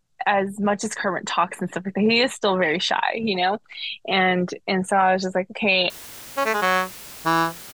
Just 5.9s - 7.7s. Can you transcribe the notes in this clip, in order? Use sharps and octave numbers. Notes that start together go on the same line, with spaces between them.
C#4
A3
G#3
F#3
E3